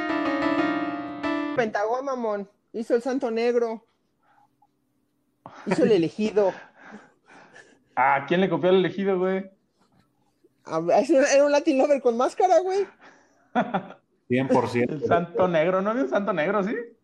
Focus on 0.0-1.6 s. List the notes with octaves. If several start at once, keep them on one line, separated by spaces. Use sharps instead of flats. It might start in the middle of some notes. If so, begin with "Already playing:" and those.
Already playing: D#4 F4
D4 E4
C#4 D#4
D4 E4
D#4 F4
D4 E4